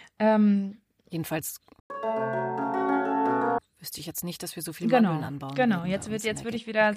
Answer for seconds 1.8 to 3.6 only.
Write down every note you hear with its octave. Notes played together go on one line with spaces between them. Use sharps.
C#5
A3
C3
F#3
C#3
F#4
C#4
A4
B2
A#3